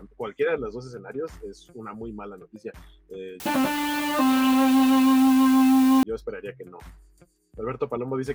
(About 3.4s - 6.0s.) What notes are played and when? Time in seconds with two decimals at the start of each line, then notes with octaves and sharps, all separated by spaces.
3.46 D4
3.55 C4
3.65 D4
4.19 C4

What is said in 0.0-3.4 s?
Cualquiera de los dos escenarios es una muy mala noticia. Eh,